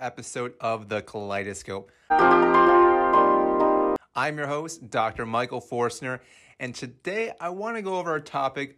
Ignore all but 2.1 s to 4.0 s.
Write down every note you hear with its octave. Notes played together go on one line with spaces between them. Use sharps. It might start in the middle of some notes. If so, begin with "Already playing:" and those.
Already playing: A#3 D#4 G5 A#5
F3 C4 F4 G4
G4
A#5
C6
F3 C4 F4
G3 A#3 D#4 C6
G3 A#3 D#4